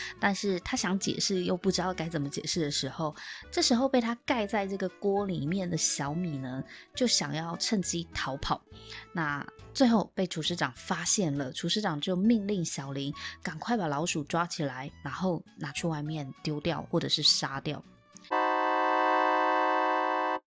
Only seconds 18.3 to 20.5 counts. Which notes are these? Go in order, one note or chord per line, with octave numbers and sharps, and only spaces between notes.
D#4 F#4 C5 A5 B5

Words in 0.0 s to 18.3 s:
但是他想解释又不知道该怎么解释的时候，这时候被他盖在这个锅里面的小米呢，就想要趁机逃跑。那最后被厨师长发现了，厨师长就命令小林赶快把老鼠抓起来，然后拿去外面丢掉或者是杀掉。